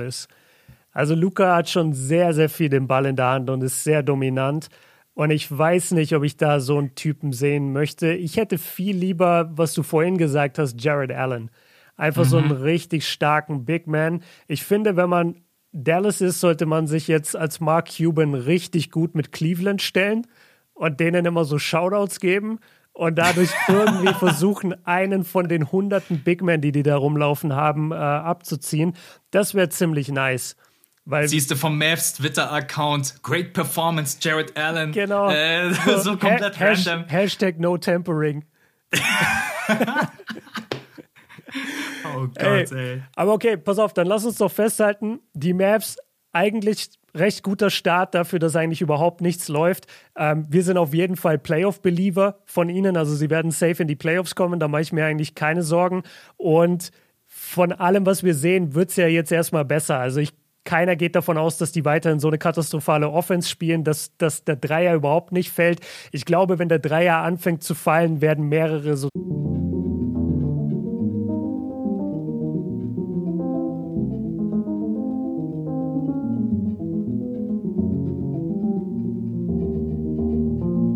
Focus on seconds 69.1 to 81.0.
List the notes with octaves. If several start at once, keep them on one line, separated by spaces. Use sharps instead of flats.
F#3
D3
F2
F2
F#3
E2
B2
E2
D3
D3
A3
F#3
A#3
G#2
A#3
D#4
C4
C4
C4
G3
D4
D#3
A#3
D#3
F#3
B2
B2
F#3
F3
E4
C4
E4
E3
E3
C2
A3
E3
G#3
G#3
D#4
A3
C4
C4
E4
D#3
D#3
C4
D#3
C#4
C#4
A#2
G#3
G2
G#3
E3
G#3
B2
B3
G#3
G#3
F#3
F#2
C#3
F#3
C#3
E3
G3
G3
F#3
A#2
F#3
A#2
F3
D#2
D#2
D#2
D#2
D#3
D#2
D#2
A#2
F3
A#2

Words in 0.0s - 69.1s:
ist. Also Luca hat schon sehr, sehr viel den Ball in der Hand und ist sehr dominant. Und ich weiß nicht, ob ich da so einen Typen sehen möchte. Ich hätte viel lieber, was du vorhin gesagt hast, Jared Allen. Einfach mhm. so einen mhm. richtig starken Big Man. Ich finde, wenn man Dallas ist, sollte man sich jetzt als Mark Cuban richtig gut mit Cleveland stellen und denen immer so Shoutouts geben und dadurch irgendwie versuchen, einen von den hunderten Big Men, die die da rumlaufen haben, äh, abzuziehen. Das wäre ziemlich nice. Weil Siehst du vom Mavs Twitter-Account, Great Performance, Jared Allen. Genau. Äh, so komplett ha random. Hashtag No Tempering. oh Gott, ey. ey. Aber okay, pass auf, dann lass uns doch festhalten, die Mavs eigentlich recht guter Start dafür, dass eigentlich überhaupt nichts läuft. Ähm, wir sind auf jeden Fall Playoff-Believer von ihnen, also sie werden safe in die Playoffs kommen, da mache ich mir eigentlich keine Sorgen. Und von allem, was wir sehen, wird es ja jetzt erstmal besser. Also ich keiner geht davon aus, dass die weiterhin so eine katastrophale Offense spielen, dass, dass der Dreier überhaupt nicht fällt. Ich glaube, wenn der Dreier anfängt zu fallen, werden mehrere so